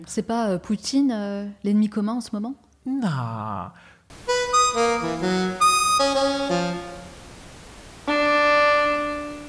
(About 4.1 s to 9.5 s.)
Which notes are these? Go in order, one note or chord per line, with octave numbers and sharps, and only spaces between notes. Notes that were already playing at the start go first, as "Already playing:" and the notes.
B4
D#6
A#3
E3
F#3
D#6
C#4
C#4
F3
D4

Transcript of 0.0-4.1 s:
C'est pas euh, Poutine euh, l'ennemi commun en ce moment? Non,